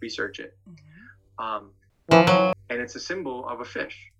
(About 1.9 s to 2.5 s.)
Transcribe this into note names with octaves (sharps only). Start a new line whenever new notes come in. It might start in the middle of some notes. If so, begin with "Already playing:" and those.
E3 F3
F#3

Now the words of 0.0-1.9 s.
research it. Um,